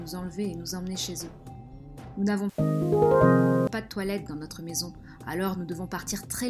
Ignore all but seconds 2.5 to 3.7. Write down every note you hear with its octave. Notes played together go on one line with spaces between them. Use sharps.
D#3 G#3 C4 D#5
F4
G#4
A#4
C5
C3 F3 C4 D#5